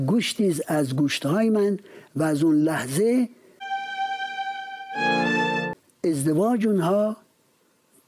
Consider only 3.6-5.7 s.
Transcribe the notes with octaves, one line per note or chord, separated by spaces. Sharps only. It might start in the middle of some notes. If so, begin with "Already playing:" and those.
Already playing: G5
D3 F3 A#3 G#5
A5